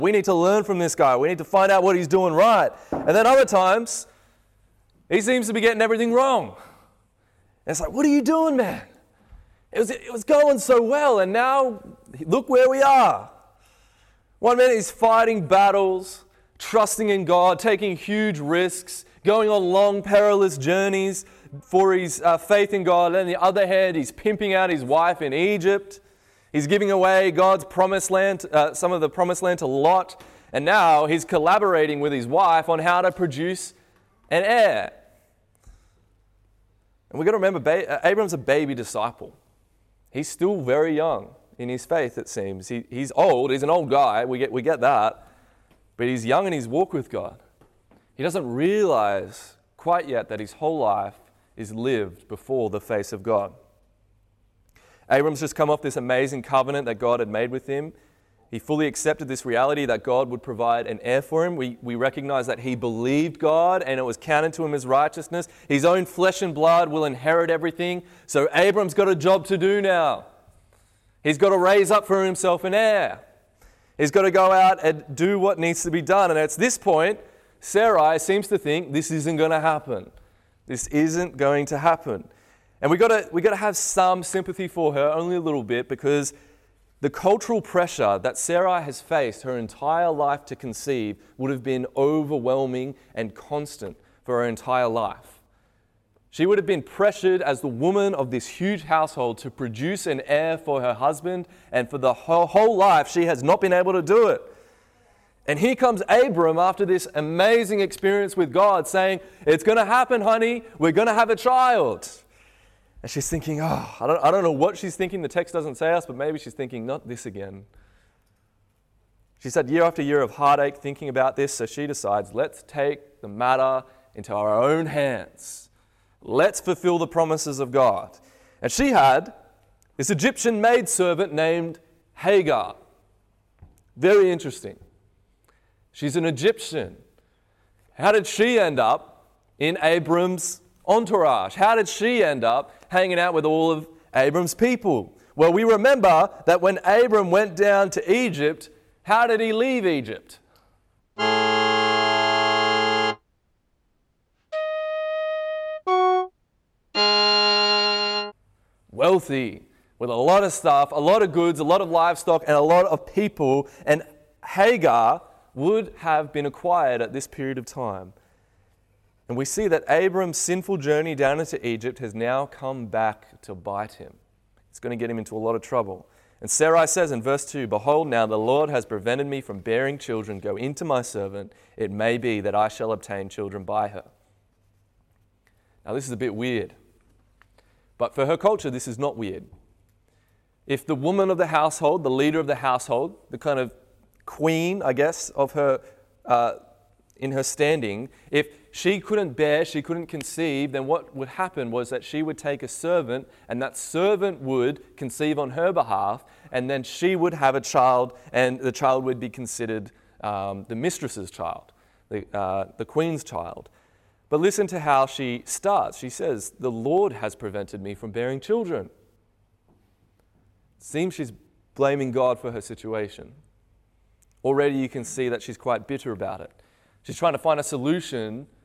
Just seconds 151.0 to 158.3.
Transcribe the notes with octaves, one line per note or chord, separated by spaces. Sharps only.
A2 A3 G#4 C6 F6
D#5
F#4 C#6
G#3 F6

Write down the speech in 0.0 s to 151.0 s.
We need to learn from this guy. We need to find out what he's doing right. And then other times, he seems to be getting everything wrong. And it's like, what are you doing, man? It was, it was going so well, and now look where we are. One man is fighting battles trusting in God, taking huge risks, going on long, perilous journeys for his uh, faith in God. And on the other hand, he's pimping out his wife in Egypt. He's giving away God's promised land, uh, some of the promised land to Lot. And now he's collaborating with his wife on how to produce an heir. And we've got to remember, ba- uh, Abram's a baby disciple. He's still very young in his faith, it seems. He, he's old, he's an old guy, we get, we get that but he's young in his walk with God. He doesn't realize quite yet that his whole life is lived before the face of God. Abram's just come off this amazing covenant that God had made with him. He fully accepted this reality that God would provide an heir for him. We, we recognize that he believed God and it was counted to him as righteousness. His own flesh and blood will inherit everything. So Abram's got a job to do now. He's got to raise up for himself an heir. He's got to go out and do what needs to be done. And at this point, Sarai seems to think this isn't going to happen. This isn't going to happen. And we've got, to, we've got to have some sympathy for her, only a little bit, because the cultural pressure that Sarai has faced her entire life to conceive would have been overwhelming and constant for her entire life. She would have been pressured as the woman of this huge household to produce an heir for her husband, and for the whole, life, she has not been able to do it. And here comes Abram after this amazing experience with God saying, It's going to happen, honey. We're going to have a child. And she's thinking, Oh, I don't, I don't know what she's thinking. The text doesn't say us, but maybe she's thinking, Not this again. She's had year after year of heartache thinking about this, so she decides, Let's take the matter into our own hands. Let's fulfill the promises of God. And she had this Egyptian maidservant named Hagar. Very interesting. She's an Egyptian. How did she end up in Abram's entourage? How did she end up hanging out with all of Abram's people? Well, we remember that when Abram went down to Egypt, how did he leave Egypt?